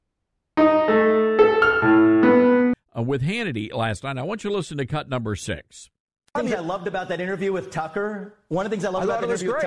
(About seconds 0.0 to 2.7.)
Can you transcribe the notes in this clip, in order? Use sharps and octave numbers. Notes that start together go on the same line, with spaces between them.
D#4
A3
A4
F6
A2
B3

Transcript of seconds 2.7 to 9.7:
uh, with Hannity last night. I want you to listen to cut number six. things I loved about that interview with Tucker. One of the things I loved I about thought that it was interview with.